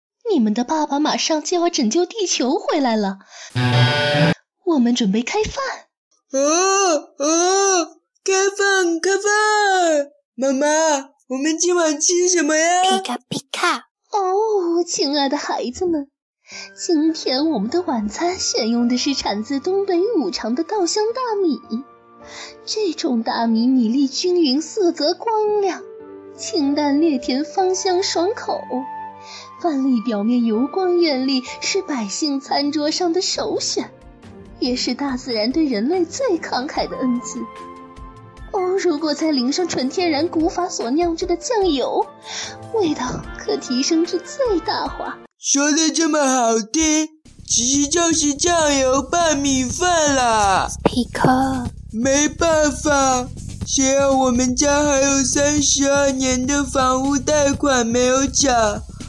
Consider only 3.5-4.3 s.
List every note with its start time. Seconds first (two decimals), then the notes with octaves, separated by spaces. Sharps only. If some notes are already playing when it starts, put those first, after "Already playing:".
3.56 B2
3.73 D5 F#5
4.14 D3 E3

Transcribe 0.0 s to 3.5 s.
你们的爸爸马上就要拯救地球回来了，